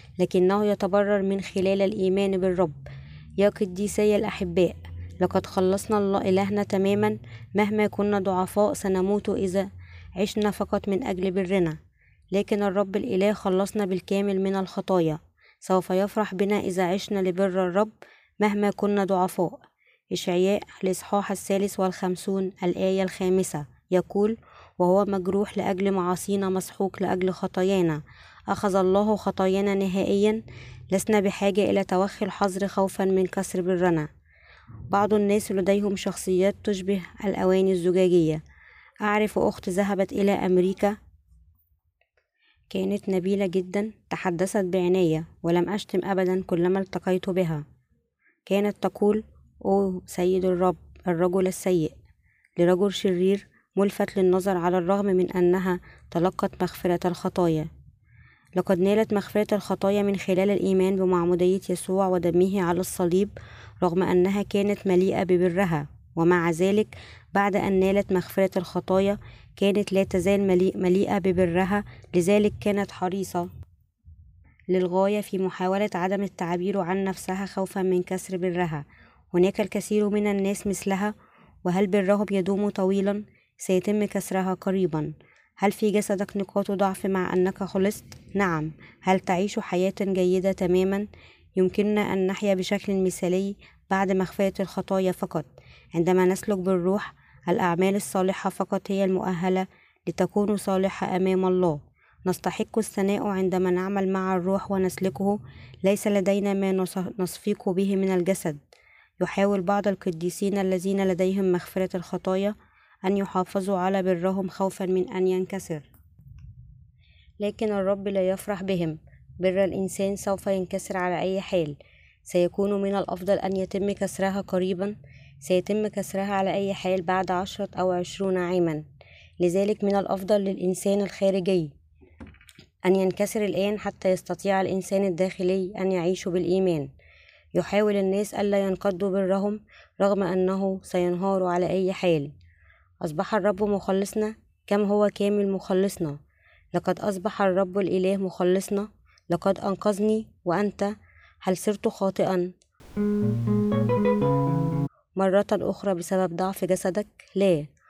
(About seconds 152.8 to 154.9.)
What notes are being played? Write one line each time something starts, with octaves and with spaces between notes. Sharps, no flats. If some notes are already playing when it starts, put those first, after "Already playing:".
G#3
A#2
G#3
A#2 C#5
B4
G#3
B4
C#3 B4
E3
C#3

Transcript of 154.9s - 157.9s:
مرة أخرى بسبب ضعف جسدك؟ لا.